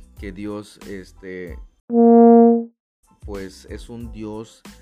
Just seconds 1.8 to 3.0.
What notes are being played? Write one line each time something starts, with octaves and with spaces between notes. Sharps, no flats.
A#3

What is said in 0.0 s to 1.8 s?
que Dios este